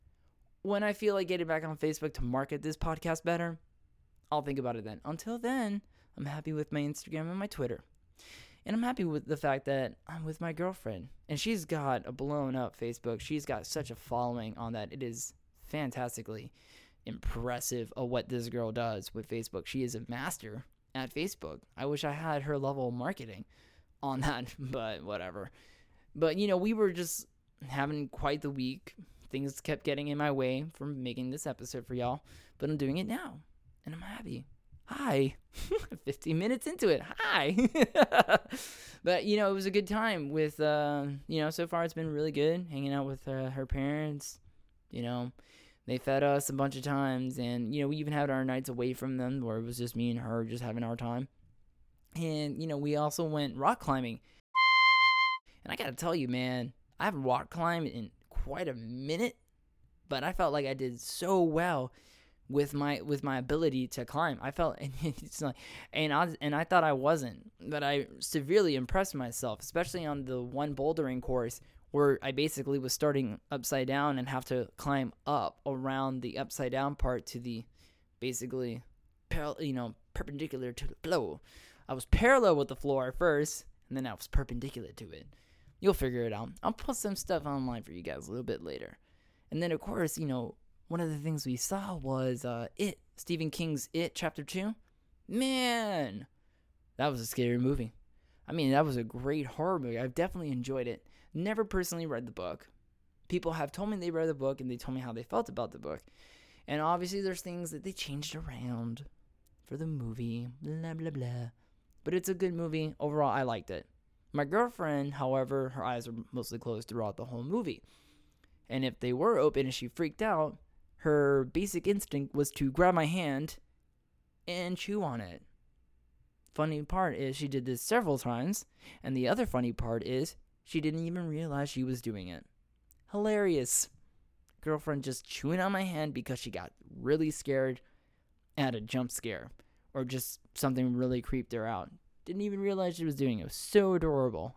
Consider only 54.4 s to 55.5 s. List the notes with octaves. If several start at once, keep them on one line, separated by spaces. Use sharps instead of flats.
C6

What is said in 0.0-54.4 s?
When I feel like getting back on Facebook to market this podcast better, I'll think about it then. Until then, I'm happy with my Instagram and my Twitter. And I'm happy with the fact that I'm with my girlfriend. And she's got a blown up Facebook. She's got such a following on that. It is fantastically impressive of what this girl does with Facebook. She is a master at Facebook. I wish I had her level of marketing on that, but whatever. But you know, we were just having quite the week. Things kept getting in my way from making this episode for y'all, but I'm doing it now, and I'm happy. Hi, 15 minutes into it. Hi, but you know, it was a good time with. Uh, you know, so far it's been really good hanging out with uh, her parents. You know, they fed us a bunch of times, and you know we even had our nights away from them where it was just me and her just having our time. And you know we also went rock climbing,